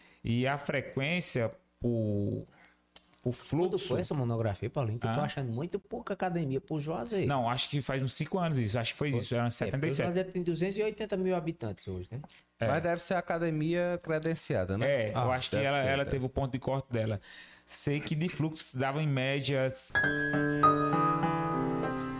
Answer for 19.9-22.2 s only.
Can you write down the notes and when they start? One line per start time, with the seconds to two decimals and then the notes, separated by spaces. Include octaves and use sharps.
19.95 G#6
20.03 D3 G6
20.33 D3
20.63 D3 D#6
20.93 E3
21.23 E3
21.53 C3
21.83 C4